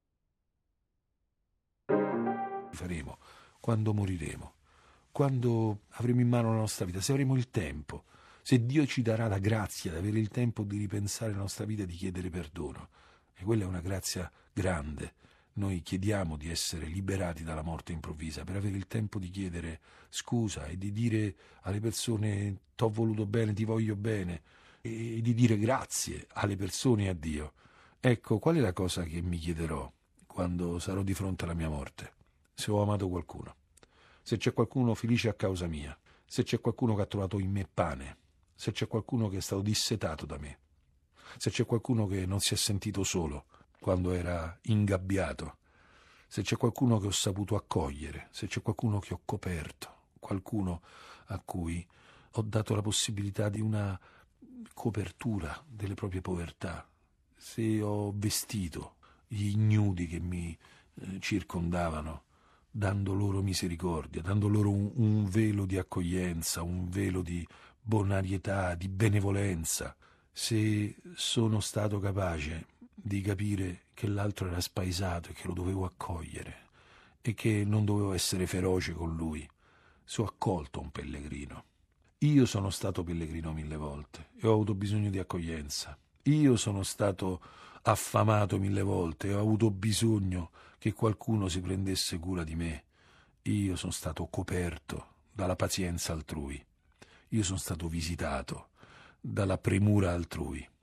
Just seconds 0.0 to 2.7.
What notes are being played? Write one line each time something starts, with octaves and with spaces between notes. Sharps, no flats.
C#3 G3 D#4 C5
A#2
G4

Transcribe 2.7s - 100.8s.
faremo quando moriremo? Quando avremo in mano la nostra vita, se avremo il tempo, se Dio ci darà la grazia di avere il tempo di ripensare la nostra vita e di chiedere perdono. E quella è una grazia grande noi chiediamo di essere liberati dalla morte improvvisa per avere il tempo di chiedere scusa e di dire alle persone t'ho voluto bene, ti voglio bene e di dire grazie alle persone e a Dio. Ecco, qual è la cosa che mi chiederò quando sarò di fronte alla mia morte? Se ho amato qualcuno, se c'è qualcuno felice a causa mia, se c'è qualcuno che ha trovato in me pane, se c'è qualcuno che è stato dissetato da me, se c'è qualcuno che non si è sentito solo, quando era ingabbiato, se c'è qualcuno che ho saputo accogliere, se c'è qualcuno che ho coperto, qualcuno a cui ho dato la possibilità di una copertura delle proprie povertà, se ho vestito gli ignudi che mi eh, circondavano, dando loro misericordia, dando loro un, un velo di accoglienza, un velo di bonarietà, di benevolenza, se sono stato capace di capire che l'altro era spaesato e che lo dovevo accogliere e che non dovevo essere feroce con lui. Se ho accolto un pellegrino. Io sono stato pellegrino mille volte e ho avuto bisogno di accoglienza Io sono stato affamato mille volte, ho avuto bisogno che qualcuno si prendesse cura di me. Io sono stato coperto dalla pazienza altrui. Io sono stato visitato dalla premura altrui.